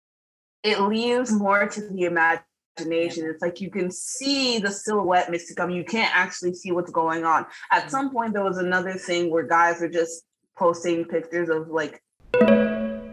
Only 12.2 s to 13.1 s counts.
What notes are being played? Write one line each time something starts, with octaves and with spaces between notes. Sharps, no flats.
B4
A3
C#5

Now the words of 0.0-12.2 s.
it leaves more to the imagination. It's like you can see the silhouette, c'est comme you can't actually see what's going on. At mm. some point, there was another thing where guys were just posting pictures of like